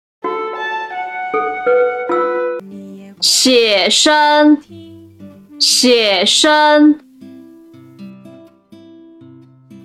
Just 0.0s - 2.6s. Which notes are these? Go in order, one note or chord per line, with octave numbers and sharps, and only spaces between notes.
F#4 A4
A5
F#5
A4
B4
F4 B4 E6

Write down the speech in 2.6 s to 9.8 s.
写生写生。